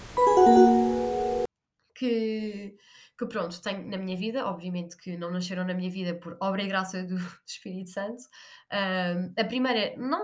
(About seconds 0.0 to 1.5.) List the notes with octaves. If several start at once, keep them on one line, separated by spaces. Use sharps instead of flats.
B4 B5
G#4 G#5
F#4 F#5
A#3 A#4
F#4 F#5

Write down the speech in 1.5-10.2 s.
que, que pronto, tenho na minha vida, obviamente que não nasceram na minha vida por obra e graça do, Espírito Santo. A primeira, não